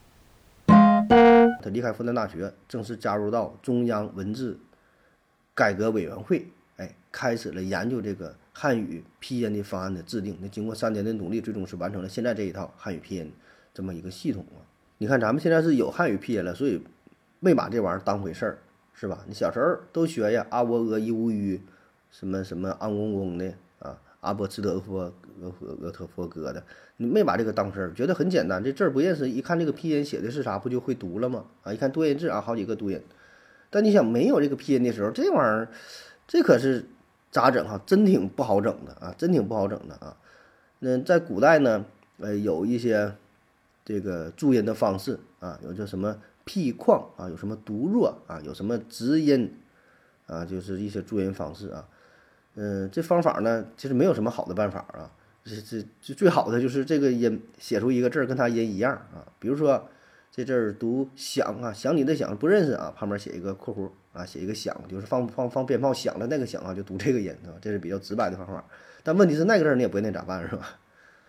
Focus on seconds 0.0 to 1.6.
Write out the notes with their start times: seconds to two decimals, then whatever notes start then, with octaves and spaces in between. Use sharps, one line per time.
0.68 G#3 D#5 F5
1.11 A#3 F#5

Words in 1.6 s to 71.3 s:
他离开复旦大学，正式加入到中央文字改革委员会，哎，开始了研究这个汉语拼音的方案的制定。那经过三年的努力，最终是完成了现在这一套汉语拼音这么一个系统啊。你看咱们现在是有汉语拼音了，所以没把这玩意儿当回事儿，是吧？你小时候都学呀，啊喔呃一乌吁，什么什么昂公公的。阿波茨德佛俄俄特佛哥的，你没把这个当事儿，觉得很简单，这字儿不认识，一看这个拼音写的是啥，不就会读了吗？啊，一看多音字啊，好几个多音。但你想没有这个拼音的时候，这玩意儿，这可是咋整哈？真挺不好整的啊，真挺不好整的啊。那在古代呢，呃，有一些这个注音的方式啊，有叫什么僻旷啊，有什么读弱啊，有什么直音啊，就是一些注音方式啊。嗯，这方法呢，其实没有什么好的办法啊。这这这最好的就是这个音写出一个字儿跟它音一样啊。比如说这字儿读响啊，想你的响不认识啊，旁边写一个括弧啊，写一个响，就是放放放鞭炮响的那个响啊，就读这个音啊，这是比较直白的方法。但问题是那个字儿你也不认那咋办是吧？